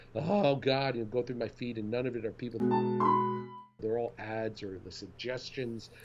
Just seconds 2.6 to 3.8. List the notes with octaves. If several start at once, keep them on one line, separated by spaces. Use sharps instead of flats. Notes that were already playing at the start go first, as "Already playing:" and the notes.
Already playing: B2 G#3 B3
A5
C6
B5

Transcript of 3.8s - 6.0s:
They're all ads or the suggestions